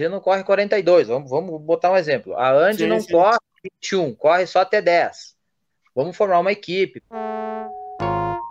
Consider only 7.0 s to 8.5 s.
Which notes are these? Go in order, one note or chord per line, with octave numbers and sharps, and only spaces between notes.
A3 G#4 F#5
G#1 F4 C#5 A#5 C6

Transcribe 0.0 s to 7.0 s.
ele não corre 42. Vamos, vamos botar um exemplo. A Andy sim, não sim. corre 21, corre só até 10. Vamos formar uma equipe,